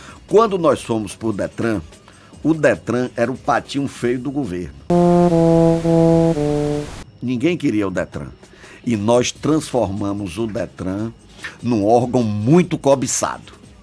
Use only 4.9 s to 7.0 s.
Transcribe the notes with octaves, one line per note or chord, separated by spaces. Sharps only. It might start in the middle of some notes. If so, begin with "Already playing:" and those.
Already playing: F3
E3
E3
D3